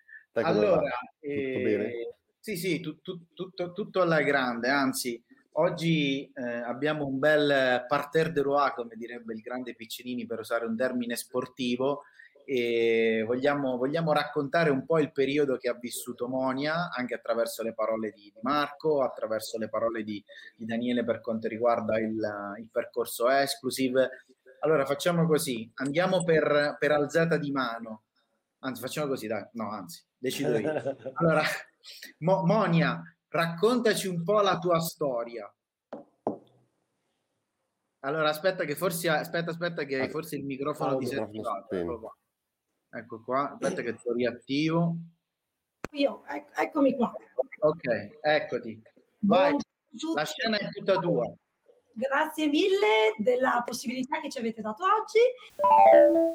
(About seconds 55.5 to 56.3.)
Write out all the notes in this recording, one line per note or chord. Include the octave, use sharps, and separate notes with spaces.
D5 B5
A5
D5 G5
E5
E4 D5
E4
E5